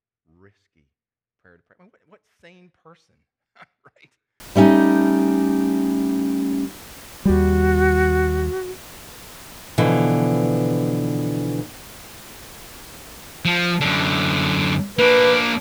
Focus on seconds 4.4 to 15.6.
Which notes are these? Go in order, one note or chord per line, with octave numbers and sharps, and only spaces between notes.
G3 A3 C#4 D#4
D#2 G3 F#4
B2 D3 E3 F3
F3
F#2 D3
A#3 D4 B4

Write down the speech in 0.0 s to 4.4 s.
risky prayer to pray. I mean, what, what sane person, right,